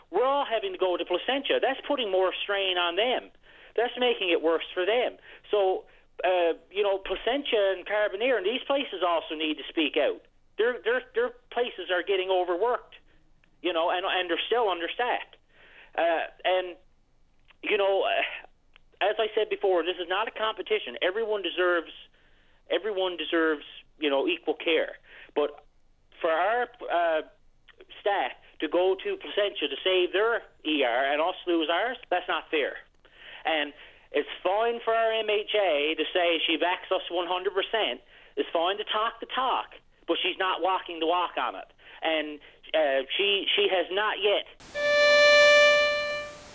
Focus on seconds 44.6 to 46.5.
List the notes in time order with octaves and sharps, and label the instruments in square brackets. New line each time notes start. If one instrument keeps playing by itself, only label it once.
[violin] D5